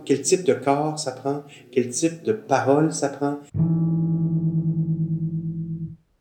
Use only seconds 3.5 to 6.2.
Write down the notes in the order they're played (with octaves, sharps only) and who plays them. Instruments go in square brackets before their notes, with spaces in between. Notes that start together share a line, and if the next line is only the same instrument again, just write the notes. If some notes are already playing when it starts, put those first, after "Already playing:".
[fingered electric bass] G#1 D#3 E3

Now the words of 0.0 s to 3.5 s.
Quel type de corps ça prend? Quel type de parole ça prend?